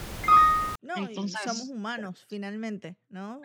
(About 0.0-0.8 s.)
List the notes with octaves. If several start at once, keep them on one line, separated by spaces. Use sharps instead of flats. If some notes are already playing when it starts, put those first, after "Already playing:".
C#6 D#6 A#6 C7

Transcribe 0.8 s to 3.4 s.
No, Entonces, somos humanos finalmente, ¿no?